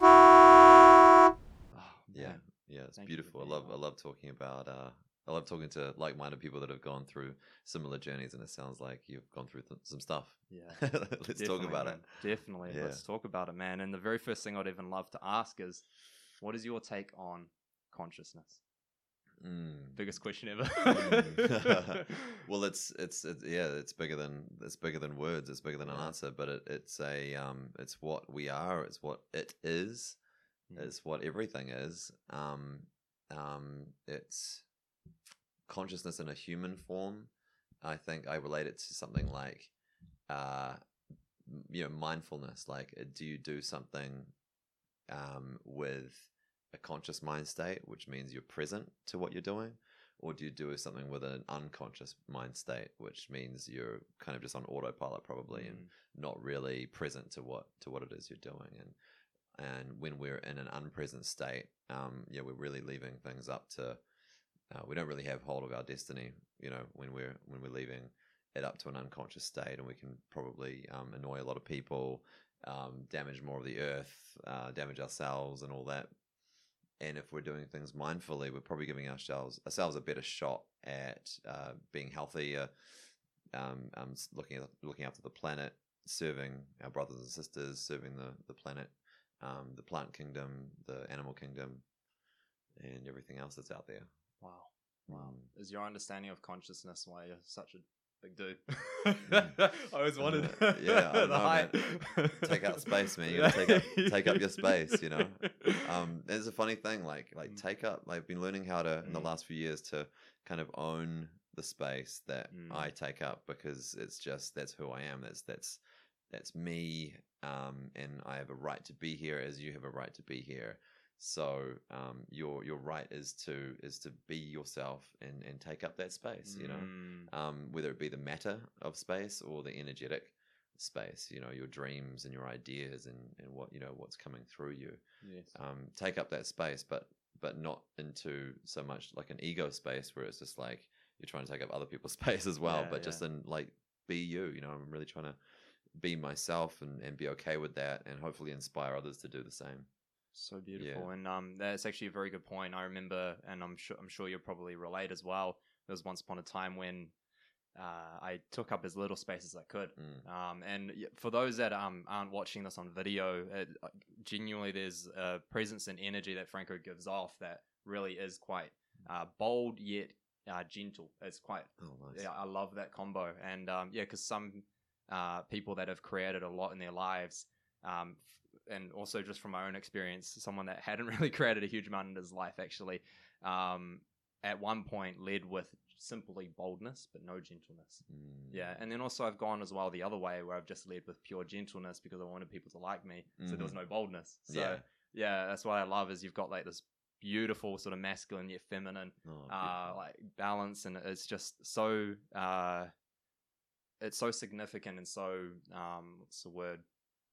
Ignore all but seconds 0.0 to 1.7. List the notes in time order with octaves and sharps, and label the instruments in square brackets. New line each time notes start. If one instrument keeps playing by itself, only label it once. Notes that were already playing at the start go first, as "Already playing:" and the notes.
[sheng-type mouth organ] E4 F#4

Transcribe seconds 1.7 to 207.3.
Oh, man. Yeah, yeah, it's Thank beautiful. I love, I love talking about uh, I love talking to like-minded people that have gone through similar journeys, and it sounds like you've gone through th- some stuff. Yeah, let's talk about man. it. Definitely, yeah. let's talk about it, man. And the very first thing I'd even love to ask is, what is your take on consciousness? Mm. Biggest question ever. mm. well, it's, it's, it's yeah, it's bigger than it's bigger than words. It's bigger than an answer, but it, it's a um, it's what we are. It's what it is. Mm. It's what everything is. Um, um, it's consciousness in a human form, I think I relate it to something like, uh, you know, mindfulness. Like, uh, do you do something um, with a conscious mind state, which means you're present to what you're doing? Or do you do something with an unconscious mind state, which means you're kind of just on autopilot, probably, mm. and not really present to what to what it is you're doing? And and when we're in an unpresent state, um, yeah, we're really leaving things up to uh, we don't really have hold of our destiny, you know, when we're when we're leaving it up to an unconscious state, and we can probably um, annoy a lot of people, um, damage more of the earth, uh, damage ourselves, and all that. And if we're doing things mindfully, we're probably giving ourselves ourselves a better shot at uh, being healthier, um, um, looking at, looking after the planet, serving our brothers and sisters, serving the the planet, um, the plant kingdom, the animal kingdom, and everything else that's out there. Wow. Wow. Mm. Is your understanding of consciousness why you're such a big dude? Mm. I always wanted. Uh, yeah, the know, height. take out space, man. You gotta take up, take up your space. You know, um, it's a funny thing. Like, like mm. take up. Like, I've been learning how to in the mm. last few years to kind of own the space that Mm. I take up because it's just that's who I am. That's that's that's me, um, and I have a right to be here as you have a right to be here. So um, your your right is to is to be yourself and and take up that space. You know, Mm, um, whether it be the matter of space or the energetic space. You know, your dreams and your ideas and and what you know what's coming through you yes. um, take up that space, but but not into so much like an ego space where it's just like you're trying to take up other people's space as well, Yeah, but just in like be you. You know, I'm really trying to be myself and, and be okay with that, and hopefully inspire others to do the same. So beautiful, and um, that's actually a very good point. I remember, and I'm sure I'm sure you'll probably relate as well. There was once upon a time when uh, I took up as little space as I could. Mm. Um, and for those that um, aren't watching this on video, it, uh, genuinely there's a presence and energy that Franco gives off that really is quite uh, bold yet uh, gentle. It's quite Oh, nice. yeah, I love that combo. And um, yeah, because some uh, people that have created a lot in their lives, um, and also just from my own experience, someone that hadn't really created a huge amount in his life actually, um, at one point led with simply boldness but no gentleness. Mm. Yeah, and then also I've gone as well the other way where I've just led with pure gentleness because I wanted people to like me, so there was no boldness. So Yeah. yeah, that's what I love is you've got like this beautiful sort of masculine yet feminine Oh, uh, like balance, and it's just so uh, it's so significant and so um, what's the word?